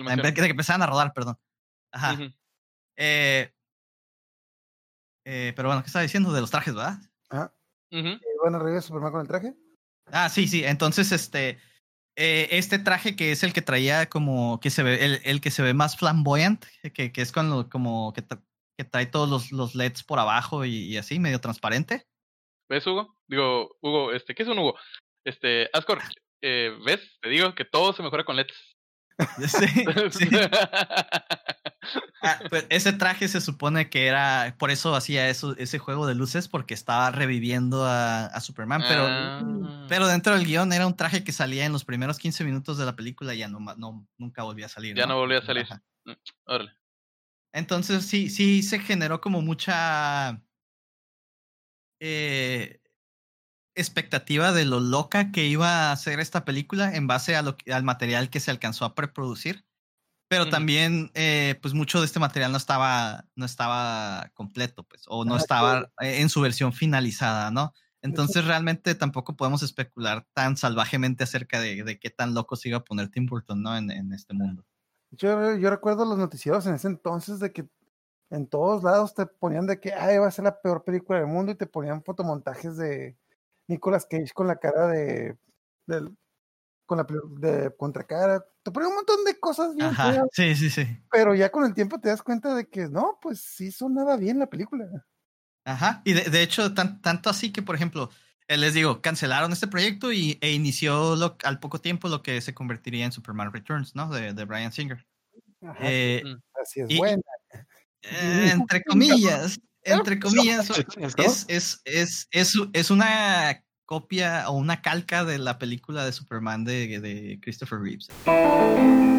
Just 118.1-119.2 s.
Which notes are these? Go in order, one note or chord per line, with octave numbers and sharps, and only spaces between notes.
E3 E4
D4
E3
A3
A2 C4
A2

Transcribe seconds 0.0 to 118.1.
La de que empezaran a rodar, perdón. Ajá. Eh, eh, pero bueno, ¿qué estaba diciendo? De los trajes, ¿verdad? Ajá. Ujú. Y bueno, revive Superman con el traje. Ah, sí, sí. Entonces, este, eh, este traje que es el que traía como que se ve, el, el que se ve más flamboyant, que, que es con lo, como que, tra- que trae todos los, los LEDs por abajo y, y así, medio transparente. ¿Ves, Hugo? Digo, Hugo, este, ¿qué es un Hugo? Este, Ascor, eh, ¿ves? Te digo que todo se mejora con LEDs. Sí, sí. Ah, pues ese traje se supone que era, por eso hacía eso, ese juego de luces, porque estaba reviviendo a, a Superman, pero, Ah. pero dentro del guion era un traje que salía en los primeros 15 minutos de la película y ya no, no nunca volvía a salir. Ya no volvía a salir. Ajá. Órale. Entonces sí, sí se generó como mucha eh, expectativa de lo loca que iba a ser esta película en base a lo que- al material que se alcanzó a preproducir. Pero también, eh, pues mucho de este material no estaba, no estaba completo, pues, o no Ah, estaba en su versión finalizada, ¿no? Entonces realmente tampoco podemos especular tan salvajemente acerca de, de qué tan loco se iba a poner Tim Burton, ¿no? En, en este mundo. Yo, yo recuerdo los noticieros en ese entonces de que en todos lados te ponían de que ay, va a ser la peor película del mundo y te ponían fotomontajes de Nicolas Cage con la cara de, con la de contracara. Te ponían un montón de cosas bien Ajá, feas, sí, sí, sí. pero ya con el tiempo te das cuenta de que no, pues sí sonaba bien la película. Ajá. Y de, de hecho, tan- tanto así que, por ejemplo, eh, les digo, cancelaron este proyecto y, e inició lo- al poco tiempo lo que se convertiría en Superman Returns, ¿no? De, de Brian Singer. Ajá, Eh, así es y- buena. eh, entre comillas, entre comillas, ¿Es todo? es, es, es, es, es una copia o una calca de la película de Superman de, de Christopher Reeves.